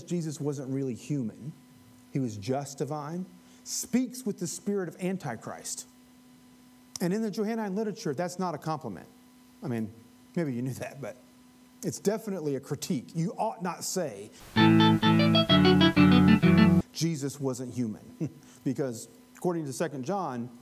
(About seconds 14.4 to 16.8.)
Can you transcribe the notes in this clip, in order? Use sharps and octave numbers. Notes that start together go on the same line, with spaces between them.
A2 E3 A4
A4
A2 E3 A4
D5
E5
F#2 D3 E5
F#4
E4
F#2 D3 D4
B3
A3
F#2 E3 F#3
A3